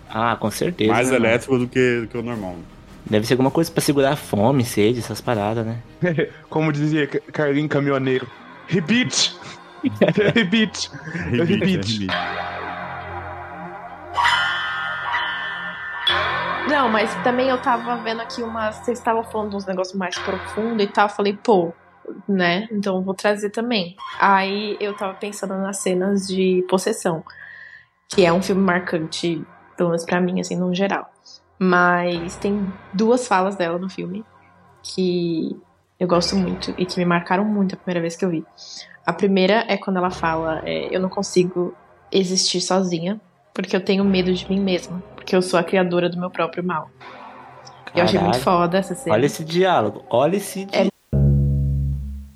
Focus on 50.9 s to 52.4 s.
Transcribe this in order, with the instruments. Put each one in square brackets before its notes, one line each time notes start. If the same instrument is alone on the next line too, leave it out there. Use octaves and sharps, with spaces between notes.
[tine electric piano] C#2